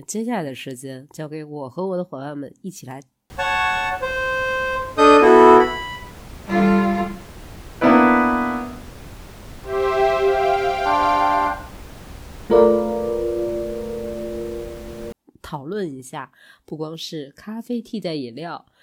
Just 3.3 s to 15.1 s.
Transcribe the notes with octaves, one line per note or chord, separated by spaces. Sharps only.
C#5 F#5 A5 C#6
C5
D4 A4 D#5 D#6 G6
B3 E4 F#4 A4
B5
G3 F4 A4
A#3 B3 D4 E4 B4
G4 C5 E5
F5 G5
D4 C5
A3 F4 A#4 B4 D5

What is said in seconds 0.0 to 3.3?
接下来的时间交给我和我的伙伴们一起来